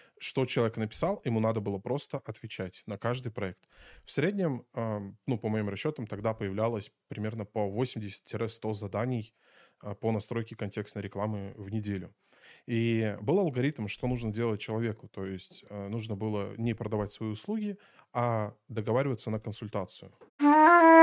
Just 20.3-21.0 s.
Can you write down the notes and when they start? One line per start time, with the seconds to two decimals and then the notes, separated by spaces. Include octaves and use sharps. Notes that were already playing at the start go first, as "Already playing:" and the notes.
20.40 D4
20.52 D#4
20.66 F4
20.80 E4